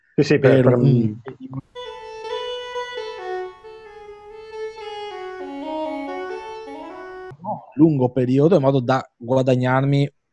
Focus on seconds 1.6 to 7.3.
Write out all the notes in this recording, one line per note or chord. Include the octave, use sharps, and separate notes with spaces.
B4
A4
A4
B4
B4
A4
F#4
A4
G#4
G#4
A4
A4
A4
G#4
F#4
C#4
D#4
C#4
F#4
A4
C#4
D#4
E4
F#4